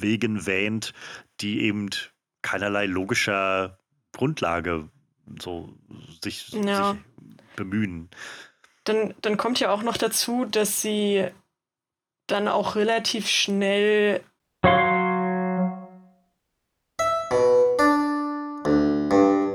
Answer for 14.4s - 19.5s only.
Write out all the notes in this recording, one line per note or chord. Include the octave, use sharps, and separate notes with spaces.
F#3 C#5 F5 C6
E5
B2
D4
D2
G2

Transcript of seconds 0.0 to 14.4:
Wegen wähnt, die eben keinerlei logischer Grundlage so sich, ja. sich bemühen. Dann, dann kommt ja auch noch dazu, dass sie dann auch relativ schnell